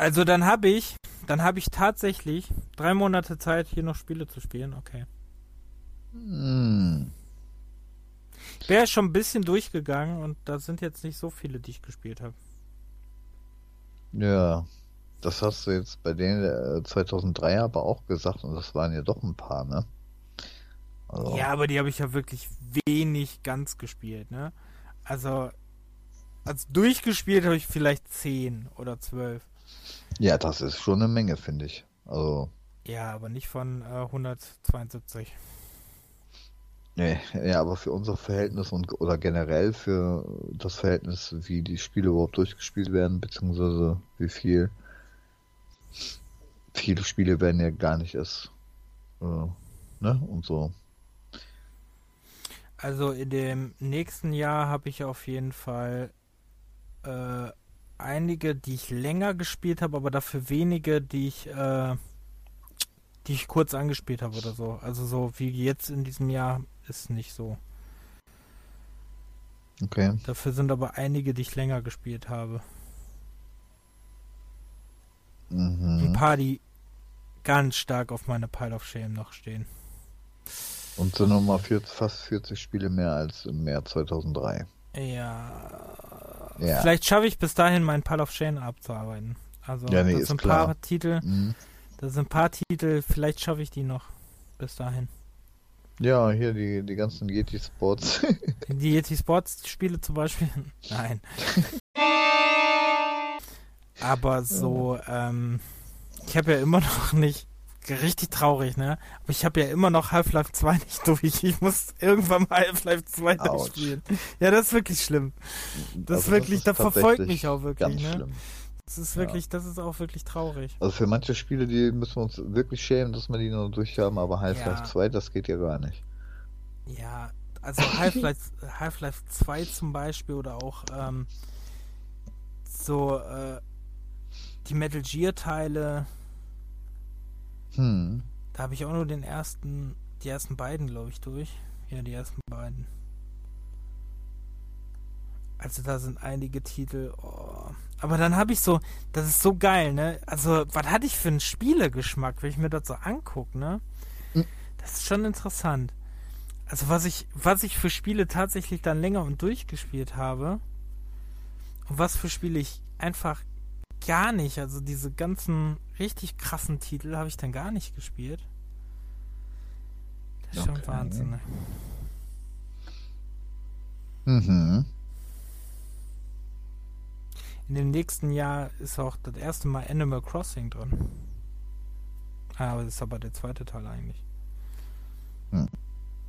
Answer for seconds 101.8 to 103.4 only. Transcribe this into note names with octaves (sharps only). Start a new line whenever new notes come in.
D4 D#4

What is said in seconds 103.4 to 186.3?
Aber so, ja. ähm, ich habe ja immer noch nicht, richtig traurig, ne? Aber ich habe ja immer noch Half-Life 2 nicht durch. Ich muss irgendwann mal Half-Life 2 durchspielen. Ja, das ist wirklich schlimm. Das also ist wirklich, das, ist das verfolgt mich auch wirklich, ne? Schlimm. Das ist wirklich, ja. das ist auch wirklich traurig. Also für manche Spiele, die müssen wir uns wirklich schämen, dass wir die nur durchhaben, aber Half-Life ja. 2, das geht ja gar nicht. Ja, also Half-Life Half 2 zum Beispiel oder auch ähm, so äh, die Metal Gear Teile. Hm. Da habe ich auch nur den ersten, die ersten beiden, glaube ich, durch. Ja, die ersten beiden. Also da sind einige Titel. Oh. Aber dann habe ich so, das ist so geil, ne? Also, was hatte ich für einen Spielegeschmack, wenn ich mir das so angucke, ne? Hm. Das ist schon interessant also was ich, was ich für Spiele tatsächlich dann länger und durchgespielt habe und was für Spiele ich einfach gar nicht, also diese ganzen richtig krassen Titel habe ich dann gar nicht gespielt. Das ist okay. schon Wahnsinn. Ne? Mhm. In dem nächsten Jahr ist auch das erste Mal Animal Crossing drin. Ah, aber das ist aber der zweite Teil eigentlich. Hm.